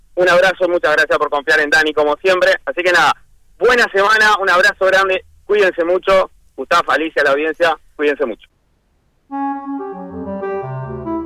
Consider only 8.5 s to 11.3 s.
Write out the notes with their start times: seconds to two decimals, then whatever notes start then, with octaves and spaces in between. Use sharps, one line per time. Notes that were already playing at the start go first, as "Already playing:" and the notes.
9.32 C#4
9.54 C#4
9.67 C#4
9.79 G4
9.94 F#3
10.12 F2
10.25 G3
10.42 G4
10.63 C3
10.85 D2
11.05 E4